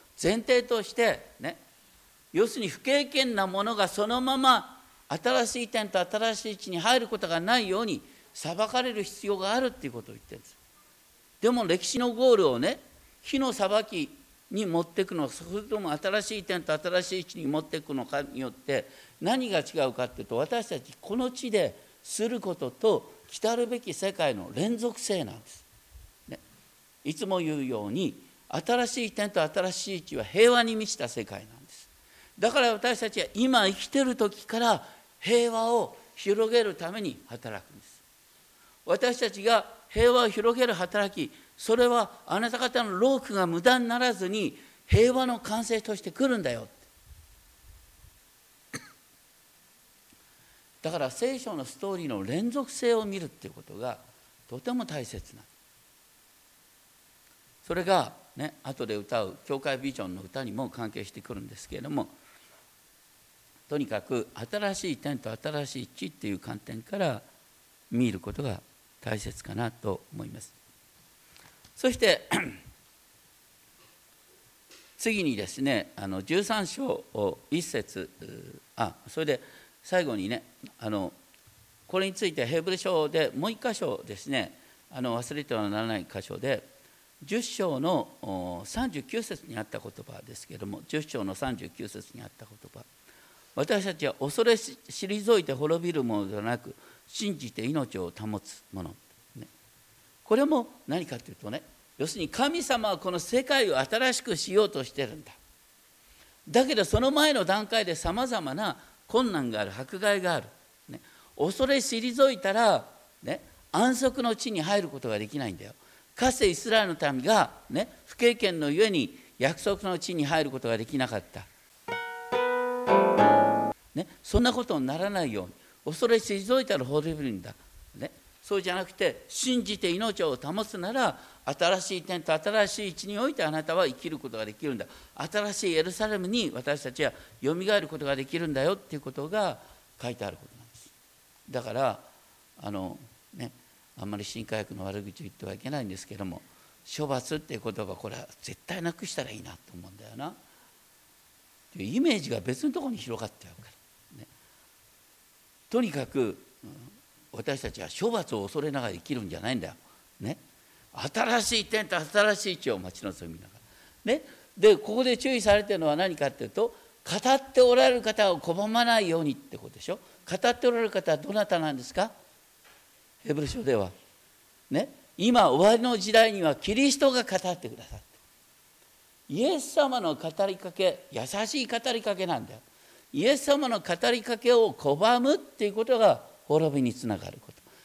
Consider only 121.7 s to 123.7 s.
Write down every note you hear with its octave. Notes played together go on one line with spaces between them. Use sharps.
A#4 F#5
B3 A#4 B4
F3 G3 A3 B3
A2 G#3 C#4 D4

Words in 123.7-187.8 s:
ね、そんなことにならないように恐れ退いたら滅びるんだ、ね、そうじゃなくて信じて命を保つなら新しい点と新しい地においてあなたは生きることができるんだ。新しいエルサレムに私たちはよみがえることができるんだよっていうことが書いてあることなんです。だからあのねあんまり新科学の悪口を言ってはいけないんですけども処罰っていう言葉これは絶対なくしたらいいなと思うんだよな。いうイメージが別のところに広がってゃうから、ね、とにかく、私たちは処罰を恐れながら生きるんじゃないんだよ。ね、新しい天と新しい地を待ち望みながら。ね、でここで注意されてるのは何かっていうと語っておられる方を拒まないようにってことでしょ。語っておられる方はどなたなんですか？ヘブル書では。ね、今終わりの時代にはキリストが語ってくださって。イエス様の語りかけ優しい語りかけなんだよ。イエス様の語りかけを拒むっていうことが滅びにつながること。